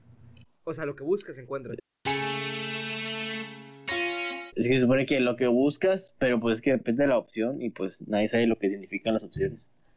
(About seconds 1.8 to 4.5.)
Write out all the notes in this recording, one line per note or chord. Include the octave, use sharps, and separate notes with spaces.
C#3 A3 G#5 C#7
C#4 F4 A#6